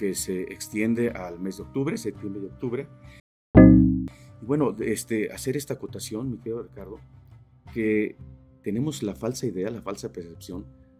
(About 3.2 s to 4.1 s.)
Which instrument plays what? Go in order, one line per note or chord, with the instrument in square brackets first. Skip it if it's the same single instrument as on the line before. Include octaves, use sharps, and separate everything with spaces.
[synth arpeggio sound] C2 A#2 F#3 C4 D#4